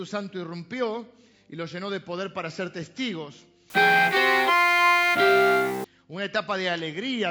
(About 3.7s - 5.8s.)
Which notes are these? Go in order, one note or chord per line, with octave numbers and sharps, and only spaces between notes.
F2 G#4 G5
F#4 G4 C5
F4 C6
C2 G4 F5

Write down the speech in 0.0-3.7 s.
Santo irrumpió y lo llenó de poder para ser testigos.